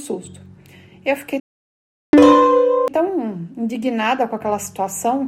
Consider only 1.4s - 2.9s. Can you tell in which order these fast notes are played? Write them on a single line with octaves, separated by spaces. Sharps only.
D4 B4 C5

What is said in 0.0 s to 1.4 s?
susto. Eu fiquei